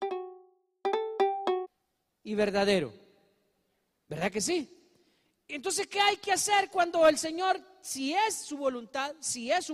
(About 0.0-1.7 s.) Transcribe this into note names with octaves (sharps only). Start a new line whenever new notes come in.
G4
F#4
G4
A4
G4
F#4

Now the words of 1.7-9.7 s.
y verdadero? ¿Verdad que sí? Entonces, ¿qué hay que hacer cuando el Señor, si es su voluntad, si es su